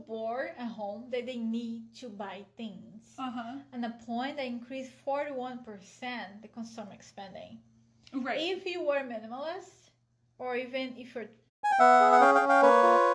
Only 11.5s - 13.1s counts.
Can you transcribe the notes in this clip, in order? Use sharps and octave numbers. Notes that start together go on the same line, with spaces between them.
G#5
G5
B3 E5 F#5
G#4
F#5
C#4 F5 G5
F5 G5
C#4
F5 G5
A#3 B4 C#5
F4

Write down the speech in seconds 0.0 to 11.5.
bored at home that they need to buy things. Uh-huh. And the point that increased 41% the consumer spending. Right. If you were minimalist, or even if you're